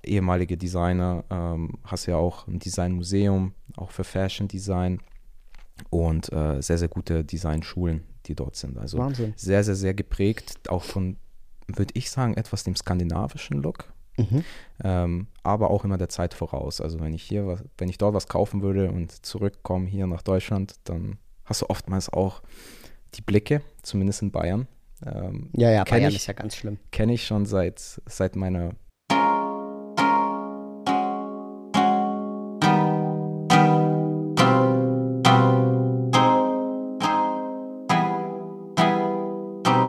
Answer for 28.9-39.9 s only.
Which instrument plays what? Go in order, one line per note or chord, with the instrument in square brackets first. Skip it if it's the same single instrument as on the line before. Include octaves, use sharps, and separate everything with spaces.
[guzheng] G#3 C#4 F4 A#4
G#3 C#4 F4 A#4
G#3 C#4 F#4
G#3 C#4 F#4
D#3 G3 B3
D#3 G3 B3
B2 G3 C4 F4
B2 G3 C4 F4
G#3 C4 D#4 G#4 C5
G#3 C4 D#4 G#4 C5
E3 G3 B3 E4 G#4
E3 G3 B3 E4 G#4
B2 G3 C4 D#4 G4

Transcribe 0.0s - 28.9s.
ehemalige Designer, ähm, hast ja auch ein Designmuseum, auch für Fashion Design und äh, sehr, sehr gute Designschulen, die dort sind. Also Wahnsinn. sehr, sehr, sehr geprägt, auch von, würde ich sagen, etwas dem skandinavischen Look. Mhm. Ähm, aber auch immer der Zeit voraus. Also wenn ich hier was, wenn ich dort was kaufen würde und zurückkomme hier nach Deutschland, dann hast du oftmals auch die Blicke, zumindest in Bayern. Ähm, Ja, ja, Bayern ich, ist ja ganz schlimm. kenne ich schon seit, seit meiner,